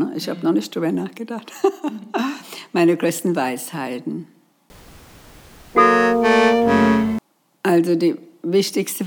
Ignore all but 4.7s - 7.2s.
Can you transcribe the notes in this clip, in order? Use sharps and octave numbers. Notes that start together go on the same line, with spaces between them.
F#3 A#3 F#4 A4
A3 D5
F#2 C#3 A3